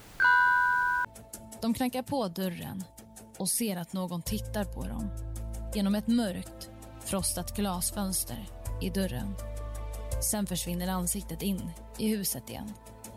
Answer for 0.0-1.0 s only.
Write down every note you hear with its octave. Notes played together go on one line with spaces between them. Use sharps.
B5 F#6 G6